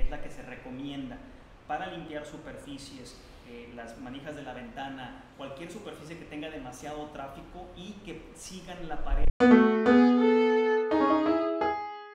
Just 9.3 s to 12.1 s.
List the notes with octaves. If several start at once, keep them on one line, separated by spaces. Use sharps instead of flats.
B3
A3 F#4
B3 G#4
A4
D#4 G#4
C#4
D#4
E4
G#4